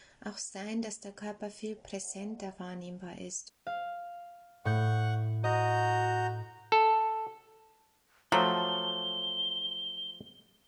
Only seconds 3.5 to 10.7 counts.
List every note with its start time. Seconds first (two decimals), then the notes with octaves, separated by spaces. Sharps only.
3.67 F5
4.65 A2 F#5 C#6 G6
5.44 F#4 D#5 A#5 G6
6.72 A4
8.32 F3 F#3 A3 G7